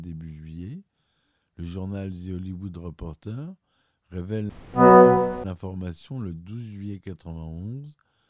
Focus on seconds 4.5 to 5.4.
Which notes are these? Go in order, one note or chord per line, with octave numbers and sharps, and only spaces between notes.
B2 F#3 B3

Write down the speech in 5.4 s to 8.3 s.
l'information le 12 juillet 1991.